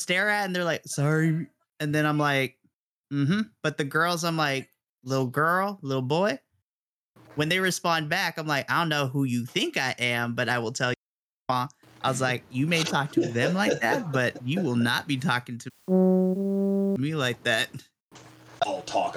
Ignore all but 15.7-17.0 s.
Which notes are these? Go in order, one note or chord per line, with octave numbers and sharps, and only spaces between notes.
F#3
G3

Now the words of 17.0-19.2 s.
me like that. I'll talk.